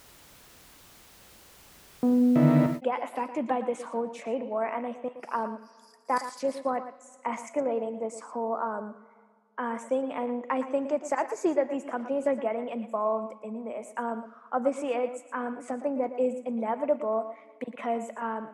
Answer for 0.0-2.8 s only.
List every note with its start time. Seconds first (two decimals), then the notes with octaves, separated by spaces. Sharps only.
2.03 B3
2.36 D3 D#3 E4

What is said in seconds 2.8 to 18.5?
get affected by this whole trade war. And I think um, that's just what's escalating this whole um, uh, thing, and I think it's sad to see that these companies are getting involved in this. Um, obviously, it's um, something that is inevitable because um,